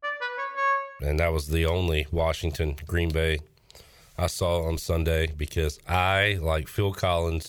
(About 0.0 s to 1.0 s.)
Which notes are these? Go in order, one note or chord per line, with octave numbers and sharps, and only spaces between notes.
D5
B4
C#5
C#5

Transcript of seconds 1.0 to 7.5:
and that was the only Washington Green Bay I saw on Sunday because I, like Phil Collins,